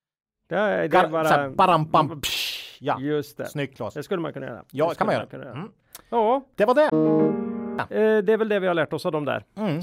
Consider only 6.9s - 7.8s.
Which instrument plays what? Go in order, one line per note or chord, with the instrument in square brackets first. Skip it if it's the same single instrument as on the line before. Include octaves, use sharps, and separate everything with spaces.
[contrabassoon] D#3 [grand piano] A#3
[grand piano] G#3
G3 A#3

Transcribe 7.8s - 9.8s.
eh, det är väl det vi har lärt oss av de där Mm.